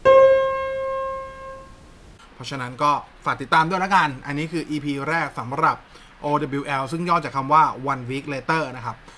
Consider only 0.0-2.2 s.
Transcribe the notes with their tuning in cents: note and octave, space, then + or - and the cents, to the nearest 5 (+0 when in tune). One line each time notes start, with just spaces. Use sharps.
C5 +35